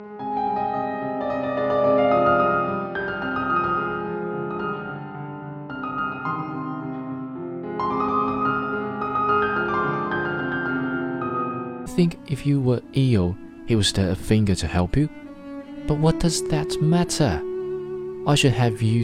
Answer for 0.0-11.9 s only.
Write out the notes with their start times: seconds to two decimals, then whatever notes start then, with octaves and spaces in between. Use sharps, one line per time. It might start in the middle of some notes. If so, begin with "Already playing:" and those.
Already playing: G#3
0.19 C3 G#5
0.37 G5
0.47 G3
0.56 D#5
0.74 C3 D#5
1.02 C3
1.21 D5
1.29 C3 D#5
1.43 D5
1.57 G#3 D5
1.70 D5
1.84 C3 D5
1.98 F5
2.11 F3 D#6
2.26 F6
2.39 G3 D#6
2.68 G3
2.95 G3 G6
3.08 F6
3.22 C3 F6
3.36 D#6
3.49 F3 F6
3.56 D#6
3.64 F6
3.77 G#3
4.05 F3
4.33 D3
4.51 D#6
4.59 G3 F6
4.87 D3
5.14 D3
5.42 D3
5.70 C3 F6
5.83 D#6
5.98 G3 F6
6.12 D#6
6.25 D#3 C6
6.52 C3
6.81 C3
7.09 C3
7.35 F3
7.63 G#3
7.80 C6
7.90 C3 D6
8.00 D#6
8.08 D6
8.18 C3
8.28 D#6
8.45 C3 F6
8.73 G#3
9.01 G#3 D#6
9.15 D#6
9.29 G#3 F6
9.42 G6
9.56 F3 F6
9.68 D6
9.74 C6
9.83 D3
9.93 D6
10.11 F3 G6
10.25 F6
10.38 C3 F6
10.52 G6
10.66 C3 F6
10.93 F3
11.21 B2 D#6
11.49 B2